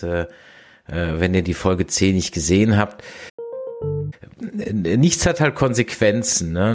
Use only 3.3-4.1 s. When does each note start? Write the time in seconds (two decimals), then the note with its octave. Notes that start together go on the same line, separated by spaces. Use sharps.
3.39 A#4
3.53 C5
3.67 A#4
3.81 G1 G2 D3 A4